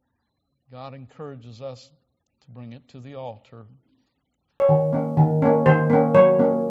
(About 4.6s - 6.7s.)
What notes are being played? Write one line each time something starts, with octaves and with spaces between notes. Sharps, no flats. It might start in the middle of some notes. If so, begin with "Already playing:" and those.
Already playing: C#5
D#3
A#3 C#4
D#3
A#3 C#4
D#3 C5
A#3 C#4
F#3 C#5
A#3 C#4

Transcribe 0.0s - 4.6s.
God encourages us to bring it to the altar.